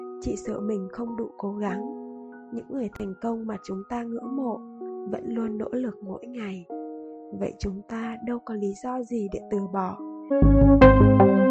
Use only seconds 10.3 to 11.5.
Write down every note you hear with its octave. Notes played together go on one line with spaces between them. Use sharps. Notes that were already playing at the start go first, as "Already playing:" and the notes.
Already playing: C#4 C#5
G#1
G#1
G#1 C4 C5
G#2
G3